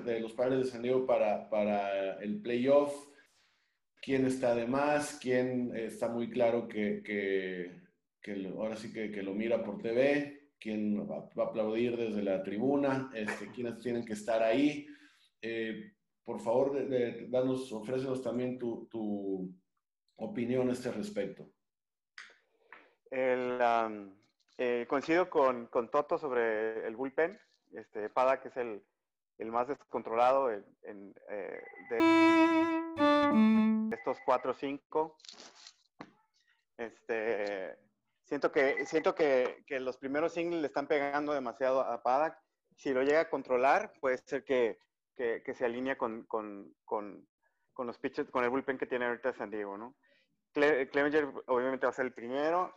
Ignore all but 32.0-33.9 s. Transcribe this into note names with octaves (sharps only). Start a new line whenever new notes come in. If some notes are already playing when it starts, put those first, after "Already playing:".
Already playing: E4
D4
A3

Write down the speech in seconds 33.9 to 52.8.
estos cuatro o cinco. Este, siento que, siento que, que, los primeros singles le están pegando demasiado a Paddock si lo llega a controlar, puede ser que, que, se alinee con, con, con, con, los pitches, con el bullpen que tiene ahorita San Diego, ¿no? Clevenger obviamente va a ser el primero